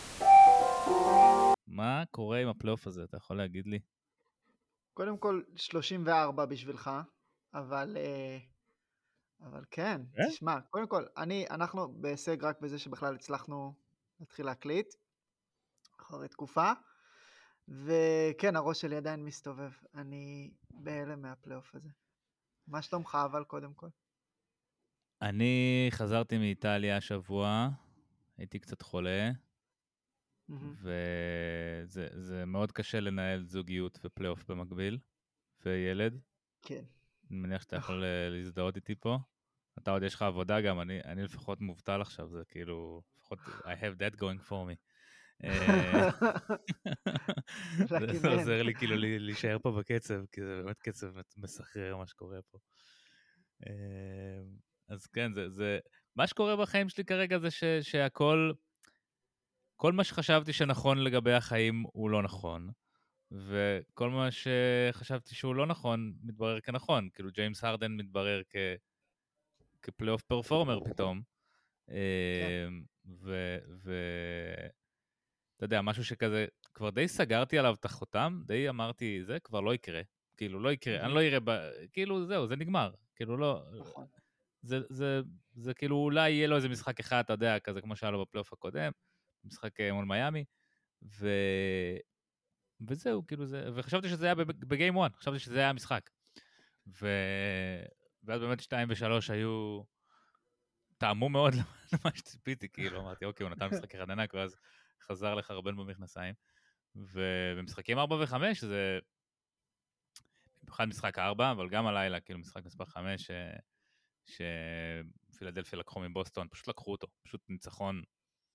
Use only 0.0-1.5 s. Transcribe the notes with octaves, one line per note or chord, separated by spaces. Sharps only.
D5 E5 F#5 G5
B4
C5 F5
F3 F#3 F#4 A#4
G3 G4 G5
A#3 A#4 C6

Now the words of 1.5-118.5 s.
מה קורה עם הפלייאוף הזה, אתה יכול להגיד לי? קודם כל, 34 בשבילך, אבל, אה, אבל כן, כן? תשמע, קודם כל, אני, אנחנו בהישג רק בזה שבכלל הצלחנו להתחיל להקליט, אחרי תקופה, וכן, הראש שלי עדיין מסתובב, אני בהלם מהפלייאוף הזה. מה שלומך אבל קודם כל? אני חזרתי מאיטליה השבוע, הייתי קצת חולה, מהמם. וזה זה מאוד קשה לנהל זוגיות ופלייאוף במקביל, וילד. כן. אני מניח שאתה יכול אה, להזדהות איתי פה. אתה עוד יש לך עבודה גם, אני, אני לפחות מובטל עכשיו, זה כאילו, לפחות I have that going for me. אה, זה. עוזר לי כאילו להישאר פה בקצב, כי זה באמת קצב מסחרר מה שקורה פה. אה, אז כן, זה, זה, מה שקורה בחיים שלי כרגע זה ש, שהכל, כל מה שחשבתי שנכון לגבי החיים הוא לא נכון, וכל מה שחשבתי שהוא לא נכון מתברר כנכון, כאילו ג'יימס הרדן מתברר כ, כפלייאוף פרפורמר פתאום. אה, ו... ו... אתה יודע, משהו שכזה, כבר די סגרתי עליו את החותם, די אמרתי, זה כבר לא יקרה. כאילו, לא יקרה, אני לא אראה, ב... כאילו, זהו, זה נגמר. כאילו, לא... נכון. זה, זה, זה כאילו, אולי יהיה לו איזה משחק אחד, אתה יודע, כזה כמו שהיה לו בפלייאוף הקודם, משחק אה, מול מיאמי, ו... וזהו, כאילו זה, וחשבתי שזה היה בגיים 1, חשבתי שזה היה המשחק. ו... ואז באמת 2 ו-3 היו, תאמו מאוד למה שציפיתי, כאילו, אמרתי, אוקיי, הוא נתן משחק אחד ענק, ואז חזר לחרבן במכנסיים. ובמשחקים 4 ו-5 זה, במיוחד משחק 4, אבל גם הלילה, כאילו, משחק מספר 5, ש... שפילדלפיה לקחו מבוסטון, פשוט לקחו אותו, פשוט ניצחון